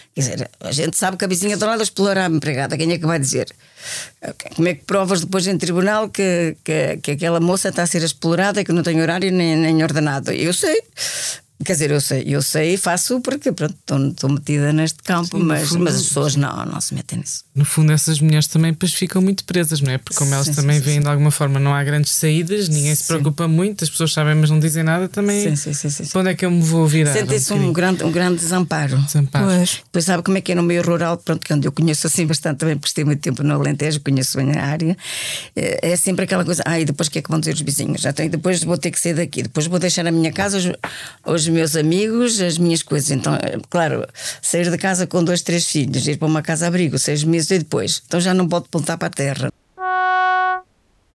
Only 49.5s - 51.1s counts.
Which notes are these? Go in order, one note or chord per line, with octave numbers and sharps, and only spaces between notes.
F#4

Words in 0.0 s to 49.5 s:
Quer dizer, a gente sabe que a vizinha do lado explora a empregada. Quem é que vai dizer? Como é que provas depois em tribunal que, que, que aquela moça está a ser explorada e que não tem horário nem, nem ordenado? Eu sei. Quer dizer, eu sei, eu sei e faço porque pronto, estou metida neste campo, sim, mas, fundo, mas as pessoas não, não se metem nisso. No fundo, essas mulheres também depois ficam muito presas, não é? Porque como elas sim, também vêm de alguma forma, não há grandes saídas, ninguém se preocupa muito, as pessoas sabem, mas não dizem nada também. Sim, sim, sim. Onde é que eu me vou virar? Sentem-se um, um, grande, um grande desamparo. desamparo. Pois. pois sabe como é que é no meio rural, pronto, que onde eu conheço assim bastante, também prestei muito tempo no Alentejo, conheço bem a área. É, é sempre aquela coisa, ah, e depois o que é que vão dizer os vizinhos? Já tenho, depois vou ter que sair daqui, depois vou deixar a minha casa, os, os meus amigos as minhas coisas. Então, eh, claro, sair de casa com dois, três filhos, ir para uma casa-abrigo seis meses e depois, então já não pode pontar para a terra.